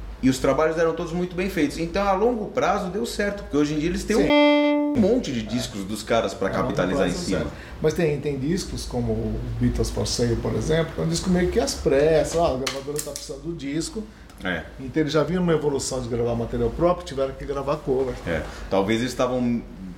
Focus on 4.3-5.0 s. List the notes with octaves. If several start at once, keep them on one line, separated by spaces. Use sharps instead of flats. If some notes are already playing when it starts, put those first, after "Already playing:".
Already playing: D4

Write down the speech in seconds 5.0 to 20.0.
um monte de discos dos caras para É, capitalizar em cima. certo. Mas tem, tem discos como o Beatles for Sale, por exemplo, que é um disco meio que às pressas, ó, a gravadora está precisando do disco, É. então eles já vinham numa evolução de gravar material próprio, tiveram que gravar cover. É, talvez eles estavam